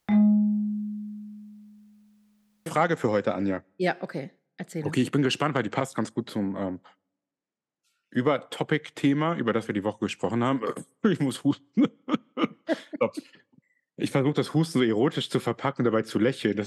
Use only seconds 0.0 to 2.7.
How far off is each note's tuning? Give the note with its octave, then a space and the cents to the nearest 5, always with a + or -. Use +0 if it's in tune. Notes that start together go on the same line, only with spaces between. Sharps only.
G#3 +15